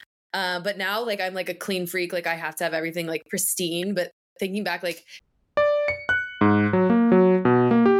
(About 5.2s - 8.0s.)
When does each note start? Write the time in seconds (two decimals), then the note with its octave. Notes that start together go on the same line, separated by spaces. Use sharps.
5.57 D5
5.88 C#7
6.09 F#6
6.41 G#2
6.73 F#3
6.90 A#3
7.12 F#3
7.45 B2
7.71 A#3
7.86 G4